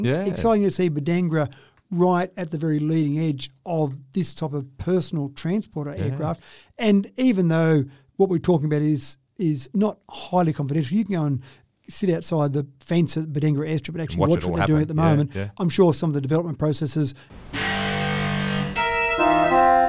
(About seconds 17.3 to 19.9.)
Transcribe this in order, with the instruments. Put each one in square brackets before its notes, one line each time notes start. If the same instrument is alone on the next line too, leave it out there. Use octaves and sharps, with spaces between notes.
[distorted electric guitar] G2 D3
[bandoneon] A#4 [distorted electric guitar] E5
[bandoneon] E3 D#4 F4
C4 F4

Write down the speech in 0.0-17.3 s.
Yeah. Exciting to see Bodangora right at the very leading edge of this type of personal transporter aircraft. And even though what we're talking about is is not highly confidential, you can go and sit outside the fence at Bodangora airstrip and actually watch watch, what they're doing at the happen. Yeah, moment. yeah. I'm sure some of the development processes